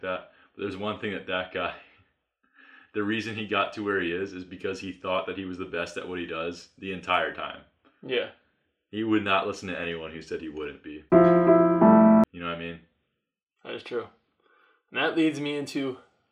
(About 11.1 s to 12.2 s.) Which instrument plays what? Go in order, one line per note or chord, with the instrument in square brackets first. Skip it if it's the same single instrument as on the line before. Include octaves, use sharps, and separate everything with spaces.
[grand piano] F3 [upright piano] E4
[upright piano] E4
[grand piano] G3 [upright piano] A3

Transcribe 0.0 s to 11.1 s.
that. But there's one thing that that guy, the reason he got to where he is, is because he thought that he was the best at what he does the entire time. Yeah, He would not listen to anyone who said he wouldn't be.